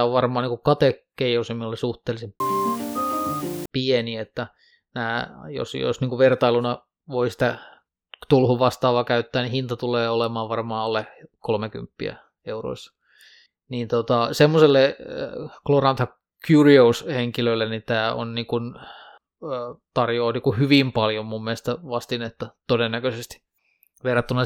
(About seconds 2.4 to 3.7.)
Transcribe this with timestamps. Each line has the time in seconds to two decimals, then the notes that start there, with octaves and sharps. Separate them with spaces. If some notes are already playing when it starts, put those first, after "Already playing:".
Already playing: C3 D4 C6
2.50 G3
2.65 A#3
2.80 D4
2.96 C4 D#6
3.11 D#4
3.26 D3
3.43 F3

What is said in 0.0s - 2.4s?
on varmaan niin katekeijosimilla suhteellisen